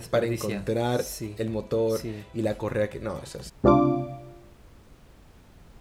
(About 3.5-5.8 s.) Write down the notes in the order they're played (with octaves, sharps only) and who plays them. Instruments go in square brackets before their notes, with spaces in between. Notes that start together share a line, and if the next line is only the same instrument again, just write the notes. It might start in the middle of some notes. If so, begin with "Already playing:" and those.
[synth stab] C#2 C3 D4 F4 D6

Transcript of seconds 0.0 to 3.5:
para encontrar Sí. el motor Sí. y la correa que... No, eso es...